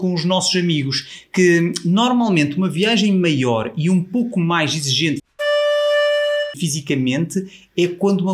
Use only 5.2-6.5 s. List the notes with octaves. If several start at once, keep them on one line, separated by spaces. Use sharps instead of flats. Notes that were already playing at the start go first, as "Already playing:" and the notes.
D5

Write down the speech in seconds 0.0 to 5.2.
com os nossos amigos. Que normalmente uma viagem maior e um pouco mais exigente